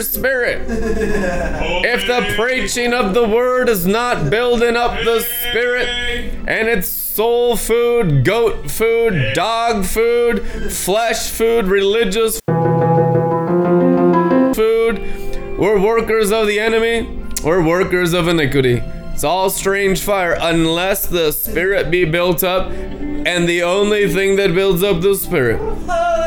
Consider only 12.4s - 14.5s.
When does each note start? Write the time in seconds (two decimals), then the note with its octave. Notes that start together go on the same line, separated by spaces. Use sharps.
12.48 E3
12.65 E3
12.81 E3
12.97 E3
13.15 E3
13.31 E4
13.47 F3
13.65 F3
13.80 C4
13.97 F3
14.13 E4
14.31 C4